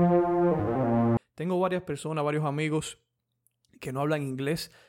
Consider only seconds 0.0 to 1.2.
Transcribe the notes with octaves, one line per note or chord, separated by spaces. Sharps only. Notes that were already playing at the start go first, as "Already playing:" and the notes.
Already playing: F3
D#3
G#2
A#2
C3
A#2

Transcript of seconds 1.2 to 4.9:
Tengo varias personas, varios amigos que no hablan inglés